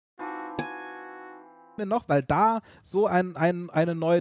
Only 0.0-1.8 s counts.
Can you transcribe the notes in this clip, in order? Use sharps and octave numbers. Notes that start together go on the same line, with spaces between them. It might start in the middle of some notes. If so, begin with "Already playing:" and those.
E3 C4 D#4 F4 F#4 A5 D6
F#4 G#5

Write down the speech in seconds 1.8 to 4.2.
wir noch, weil da so ein, ein, eine neue